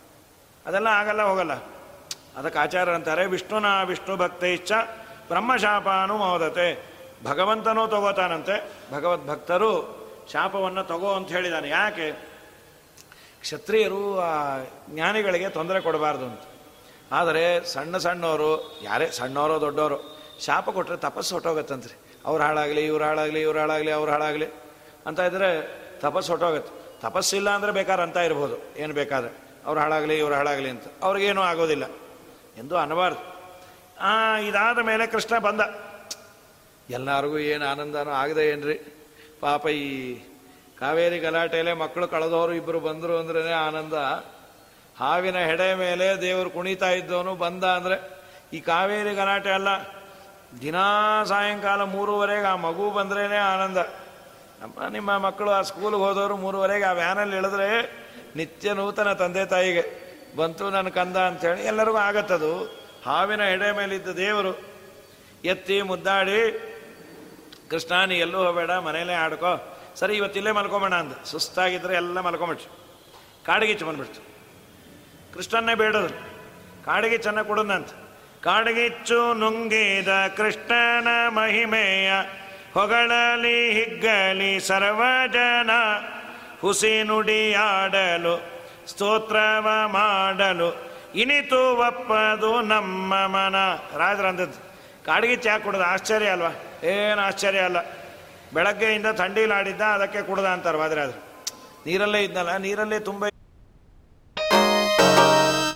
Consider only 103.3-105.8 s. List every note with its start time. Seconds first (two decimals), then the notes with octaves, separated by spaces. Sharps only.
104.38 D#5
104.51 D#3 F#3 G#3 A#3 C6 D#6
104.99 F#2 C#3 F3 C#4 D#4 E6 G6
105.17 C#4 G4 A#4